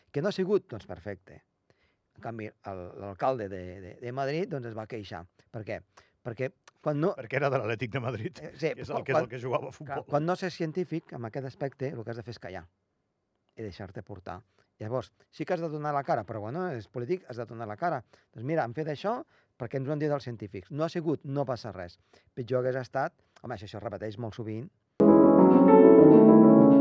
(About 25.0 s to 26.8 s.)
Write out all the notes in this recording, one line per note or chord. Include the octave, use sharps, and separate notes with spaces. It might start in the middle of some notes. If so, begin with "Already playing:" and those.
Already playing: E3 G#3 C#4
E4
C#4
F#3
C4
A4
E4
D#3
A3
E4
C#4
C#3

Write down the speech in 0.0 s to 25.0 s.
Que no ha sigut? Doncs perfecte. En canvi, l'alcalde de, de, de Madrid doncs, es va queixar. Per què? Perquè quan no, Perquè era de l'Atlètic de Madrid, Eh, sí, que és el quan- que, és el que jugava a Clar, futbol. quan no s'és científic, amb aquest aspecte, el que has de fer és callar i deixar-te portar. Llavors, sí que has de donar la cara, però bueno, és polític, has de donar la cara. Doncs mira, hem fet això perquè ens ho han dit els científics. No ha sigut, no passa res. Pitjor hagués estat, home, això això es repeteix molt sovint,